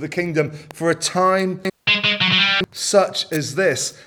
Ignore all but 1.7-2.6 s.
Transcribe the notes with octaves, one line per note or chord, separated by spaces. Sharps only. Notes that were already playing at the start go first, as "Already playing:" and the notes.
G#3
G#3
F#3
F#3
G3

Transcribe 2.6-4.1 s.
such as this.